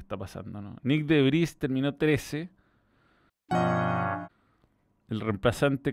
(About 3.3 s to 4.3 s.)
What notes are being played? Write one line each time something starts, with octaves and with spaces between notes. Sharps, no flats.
G2 B2 F3 C#4 D#5 F#5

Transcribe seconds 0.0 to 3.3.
está pasando, ¿no? Nick de Vries terminó 13.